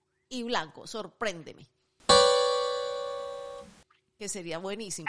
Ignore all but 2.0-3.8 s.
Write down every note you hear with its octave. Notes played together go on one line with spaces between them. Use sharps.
B4 C#5 D5 G5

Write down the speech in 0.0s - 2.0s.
y blanco, sorpréndeme,